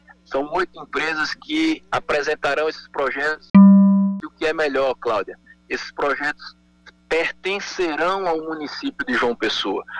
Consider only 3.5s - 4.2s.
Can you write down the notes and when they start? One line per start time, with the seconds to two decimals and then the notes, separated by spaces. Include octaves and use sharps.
3.55 G3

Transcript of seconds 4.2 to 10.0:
E o que é melhor, Cláudia, esses projetos pertencerão ao município de João Pessoa.